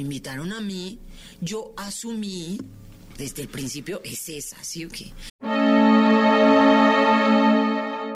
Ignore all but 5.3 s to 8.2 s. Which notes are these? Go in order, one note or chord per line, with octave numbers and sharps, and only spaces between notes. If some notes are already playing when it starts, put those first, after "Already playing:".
A3 C#4 A4 D#5